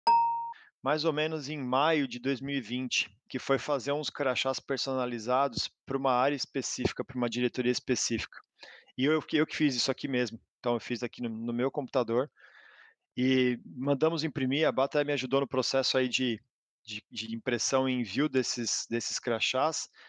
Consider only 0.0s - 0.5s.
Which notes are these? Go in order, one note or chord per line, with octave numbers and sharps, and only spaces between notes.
A#5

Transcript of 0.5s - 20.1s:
mais ou menos em maio de 2020, que foi fazer uns crachás personalizados para uma área específica, para uma diretoria específica. E eu, eu que fiz isso aqui mesmo. Então eu fiz aqui no, no meu computador e mandamos imprimir. A Bata me ajudou no processo aí de, de, de impressão e envio desses, desses crachás.